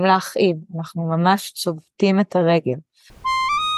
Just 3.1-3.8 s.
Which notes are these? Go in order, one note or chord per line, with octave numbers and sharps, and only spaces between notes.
C6
D6
D#6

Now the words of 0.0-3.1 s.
להכאיב, אנחנו ממש צובטים את הרגל.